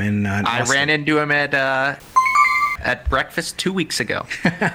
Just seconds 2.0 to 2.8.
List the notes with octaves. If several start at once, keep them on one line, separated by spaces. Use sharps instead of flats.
C6
C#7
D6
C7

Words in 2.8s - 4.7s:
at breakfast two weeks ago.